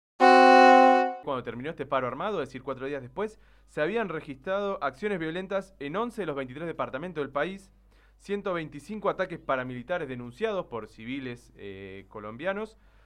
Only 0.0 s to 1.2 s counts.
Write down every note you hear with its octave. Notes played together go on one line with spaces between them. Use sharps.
C4 F#4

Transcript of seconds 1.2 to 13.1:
cuando terminó este paro armado, es decir, cuatro días después, se habían registrado acciones violentas en 11 de los 23 departamentos del país, 125 ataques paramilitares denunciados por civiles eh, colombianos.